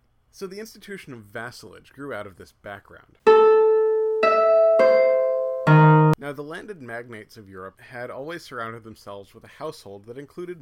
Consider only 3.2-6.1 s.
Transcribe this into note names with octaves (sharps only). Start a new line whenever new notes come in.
A4
E5
C5
D#3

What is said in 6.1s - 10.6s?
Now, the landed magnates of Europe had always surrounded themselves with a household that included